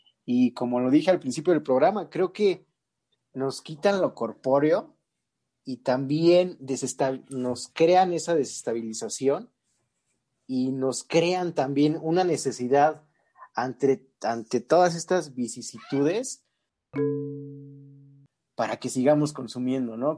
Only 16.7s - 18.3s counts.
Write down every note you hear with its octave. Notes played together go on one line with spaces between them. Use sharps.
C#3 C#4 A4